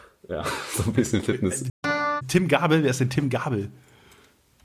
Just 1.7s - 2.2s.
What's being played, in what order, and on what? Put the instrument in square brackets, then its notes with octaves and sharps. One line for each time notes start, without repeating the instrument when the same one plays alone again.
[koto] D4